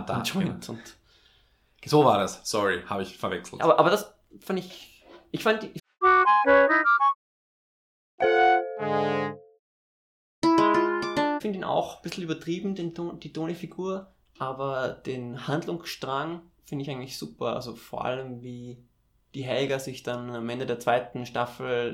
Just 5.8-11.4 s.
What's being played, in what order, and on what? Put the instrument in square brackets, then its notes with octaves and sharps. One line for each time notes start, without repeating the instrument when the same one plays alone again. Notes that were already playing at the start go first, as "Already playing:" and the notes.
[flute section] F#4 D6
G#5 C6
C#4 B4 C#5
D#4 E4
D6 F6
G#5 C#6
[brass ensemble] F4 F#5 [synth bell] A4 C5 F5
[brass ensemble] G#2 D3 G#3
[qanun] E4
G#3
F4
D6
D4